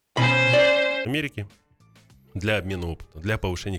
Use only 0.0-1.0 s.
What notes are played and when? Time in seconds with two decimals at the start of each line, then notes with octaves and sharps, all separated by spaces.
0.17 B2 C#4 C5 B5
0.53 D5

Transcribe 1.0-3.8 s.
Америки, для обмена опыта, для повышения